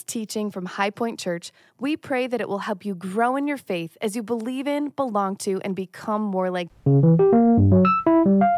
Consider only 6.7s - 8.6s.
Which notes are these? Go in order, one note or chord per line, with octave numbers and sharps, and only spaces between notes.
C#3
E3
G4
A#3
G2
F#3
E6
E4
G3
F5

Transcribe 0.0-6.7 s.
teaching from High Point Church, we pray that it will help you grow in your faith as you believe in, belong to, and become more like